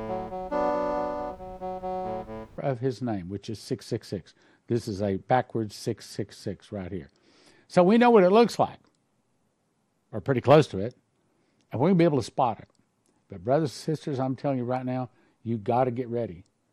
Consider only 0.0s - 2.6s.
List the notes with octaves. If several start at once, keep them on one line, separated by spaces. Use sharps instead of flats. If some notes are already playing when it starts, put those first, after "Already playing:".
Already playing: A2
F#3
F#3
F#3 B3 D4
F#3
F#3
F#3
F#3
F#3
F#3
A2
A2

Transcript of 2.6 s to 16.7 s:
of his name, which is 666. This is a backwards 666 right here. So we know what it looks like, or pretty close to it, and to be able to spot it. But, brothers and sisters, I'm telling you right now, you got to get ready.